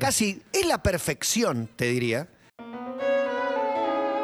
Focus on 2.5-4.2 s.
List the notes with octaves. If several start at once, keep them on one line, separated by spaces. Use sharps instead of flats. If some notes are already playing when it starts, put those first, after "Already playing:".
A#3
B3
C4
B3 C#4 C#5
C#4
C4 B4
B3 C#4
A4
E4
C#4 D#4 G#4